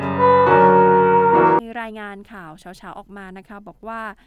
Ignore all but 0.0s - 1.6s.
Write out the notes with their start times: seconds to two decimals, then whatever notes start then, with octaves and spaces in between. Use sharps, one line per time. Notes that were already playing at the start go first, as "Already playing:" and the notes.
Already playing: F#2 C#3 G3
0.17 B4
0.46 D3 F#3 C#4 F#4 A#4
1.33 E3 A#3 D4 F#4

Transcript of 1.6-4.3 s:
รายงานข่าวเช้าๆออกมานะคะ บอกว่า